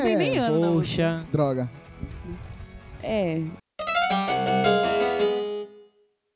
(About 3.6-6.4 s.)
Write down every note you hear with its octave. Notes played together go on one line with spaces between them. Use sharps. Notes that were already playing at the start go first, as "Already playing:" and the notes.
D#5
E5
F5
F#5
G3 G5
C2 F#5
C2 F#5
G#3 F5
E2
B3
G#3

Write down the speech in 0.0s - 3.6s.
Não tem nem ano. não. Poxa. Droga. É,